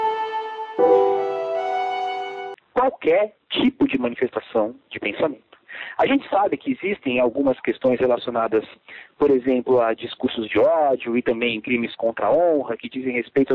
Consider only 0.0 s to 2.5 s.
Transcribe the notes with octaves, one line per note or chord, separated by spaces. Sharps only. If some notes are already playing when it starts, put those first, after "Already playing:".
Already playing: A4
G4 B4 F#5
E5
F#5